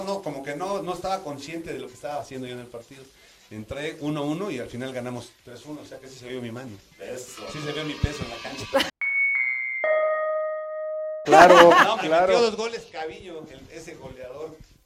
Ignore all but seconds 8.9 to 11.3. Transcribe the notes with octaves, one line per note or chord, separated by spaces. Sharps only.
C#7
C7
D#5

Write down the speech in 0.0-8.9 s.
no, como que no, no estaba consciente de lo que estaba haciendo yo en el partido. Entré 1-1 y al final ganamos 3-1, o sea que sí se vio mi mano. Eso. Sí se vio mi peso en la cancha.